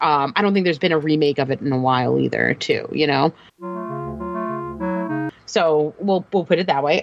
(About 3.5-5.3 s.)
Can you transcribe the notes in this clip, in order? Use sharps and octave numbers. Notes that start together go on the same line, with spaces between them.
F#3 F4
A3
C#3
D2
F#3 F4
A3
C#3
D2
F#3 E4
A3
C#3 D#4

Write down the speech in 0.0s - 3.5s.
Um, I don't think there's been a remake of it in a while either, too. You know,